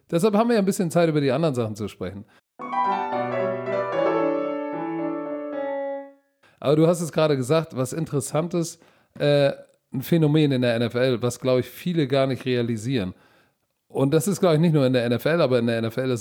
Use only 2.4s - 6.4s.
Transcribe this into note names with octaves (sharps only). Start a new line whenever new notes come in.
B3 C#6
G5 B5
G3 G5
F#5 A5
B2 D5 F#5
C#5 E5
G3
G3 E5
B4 D5
E3 C#5
D5
A4 C#5
D4
D4
E3
D4
D4
C#4